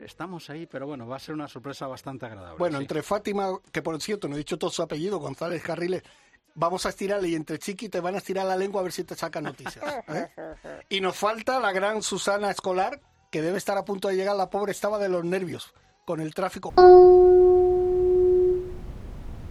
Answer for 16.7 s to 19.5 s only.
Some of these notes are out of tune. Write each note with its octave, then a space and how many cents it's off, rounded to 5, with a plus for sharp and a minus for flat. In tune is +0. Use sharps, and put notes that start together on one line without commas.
F#4 -30